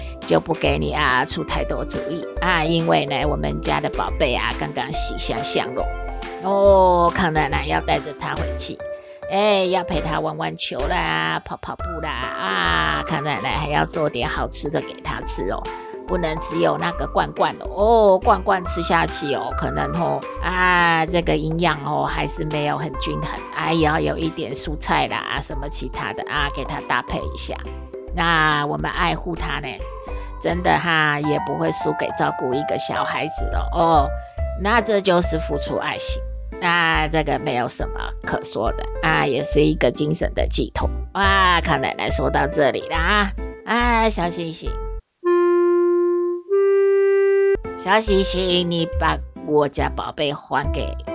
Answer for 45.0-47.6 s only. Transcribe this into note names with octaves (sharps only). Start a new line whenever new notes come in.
F4
G4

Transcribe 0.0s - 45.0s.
就不给你啊出太多主意啊，因为呢我们家的宝贝啊刚刚喜香相落哦，康奶奶要带着他回去，哎，要陪他玩玩球啦，跑跑步啦啊。康奶奶还要做点好吃的给他吃哦。不能只有那个罐罐哦，罐罐吃下去哦，可能哦啊，这个营养哦还是没有很均衡，啊，也要有一点蔬菜啦，啊什么其他的啊，给它搭配一下。那我们爱护它呢，真的哈，也不会输给照顾一个小孩子的哦。那这就是付出爱心，那这个没有什么可说的啊，也是一个精神的寄托。哇，康奶奶说到这里了啊，啊，小星星。